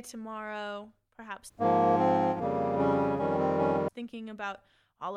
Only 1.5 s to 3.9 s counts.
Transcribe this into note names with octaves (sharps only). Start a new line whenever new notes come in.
G#2 F3 A#3
C4
F2 C#3 G3 A#3
C#4
F2 D#3 G3 C#4
C4
C#4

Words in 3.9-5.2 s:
thinking about all